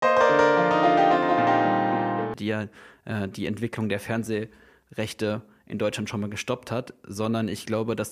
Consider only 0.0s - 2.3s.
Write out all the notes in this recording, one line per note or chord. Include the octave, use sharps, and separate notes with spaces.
A#3 C5 D#5
C5
A#4 D5
D3
A#4 D5
F3 F4
D#4
D3 F4
D#4 G4
C4 F4
D#4
F4
A#2
D#4 G4
G3
A#2
A3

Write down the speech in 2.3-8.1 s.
die ja äh, die Entwicklung der Fernsehrechte in Deutschland schon mal gestoppt hat, sondern ich glaube, dass